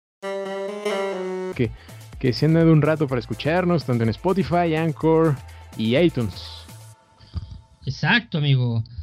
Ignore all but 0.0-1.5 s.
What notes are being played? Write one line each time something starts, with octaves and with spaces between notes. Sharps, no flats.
G3
G3
G#3
G#3
G3
F#3